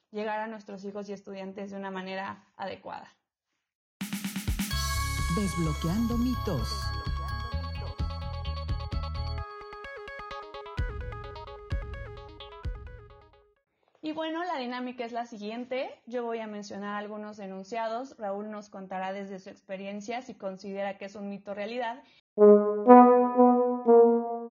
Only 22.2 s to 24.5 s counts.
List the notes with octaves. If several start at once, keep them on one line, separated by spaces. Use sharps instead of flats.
G#3
B3
B3
A#3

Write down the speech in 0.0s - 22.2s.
llegar a nuestros hijos y estudiantes de una manera adecuada. Desbloqueando mitos. Bueno, la dinámica es la siguiente. Yo voy a mencionar algunos enunciados. Raúl nos contará desde su experiencia si considera que es un mito realidad